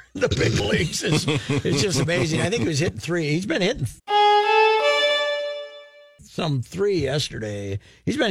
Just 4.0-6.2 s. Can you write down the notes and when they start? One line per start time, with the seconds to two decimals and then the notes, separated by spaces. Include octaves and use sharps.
4.10 G#4
4.46 A4
4.82 D5